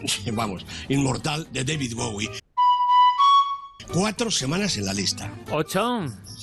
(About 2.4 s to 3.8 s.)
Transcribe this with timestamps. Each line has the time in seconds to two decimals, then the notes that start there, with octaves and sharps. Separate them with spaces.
2.57 B5
2.87 B5
3.17 C#6